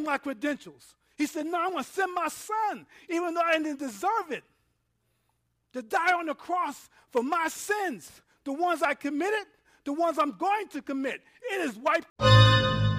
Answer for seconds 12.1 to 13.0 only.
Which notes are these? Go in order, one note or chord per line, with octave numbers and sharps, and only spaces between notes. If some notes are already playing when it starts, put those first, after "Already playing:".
A1 C5 D#6 F#6 A6
G#1